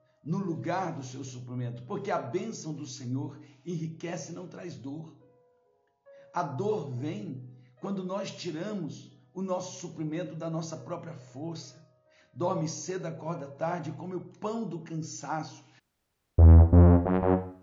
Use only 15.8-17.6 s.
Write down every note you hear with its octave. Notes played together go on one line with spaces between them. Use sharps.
E2
F2
F#2
F#2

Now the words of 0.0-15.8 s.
no lugar do seu suprimento, porque a bênção do Senhor enriquece e não traz dor. A dor vem quando nós tiramos o nosso suprimento da nossa própria força dorme cedo, acorda tarde, come o pão do cansaço.